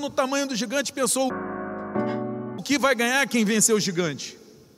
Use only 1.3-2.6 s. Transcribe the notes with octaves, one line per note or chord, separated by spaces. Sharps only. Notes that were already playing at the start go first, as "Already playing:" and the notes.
Already playing: G#1 G#2 F#3 C#4
B2 A3 D4 F#4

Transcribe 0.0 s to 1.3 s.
no tamanho do gigante, pensou